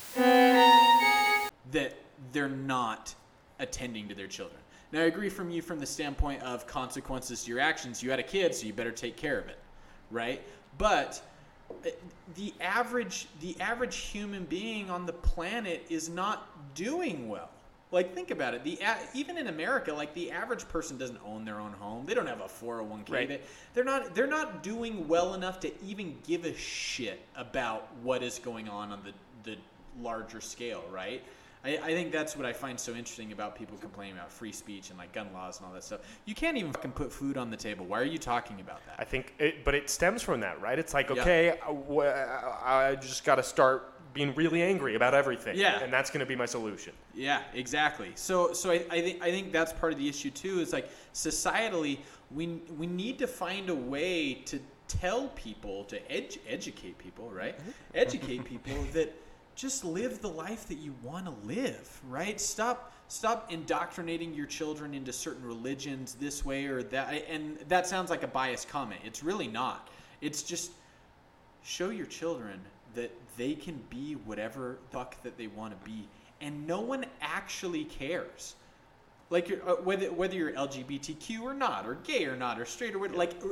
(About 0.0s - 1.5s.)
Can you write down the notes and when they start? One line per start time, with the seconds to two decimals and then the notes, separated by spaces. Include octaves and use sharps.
0.16 B3 C4
0.57 A#5
1.02 G#4 C#7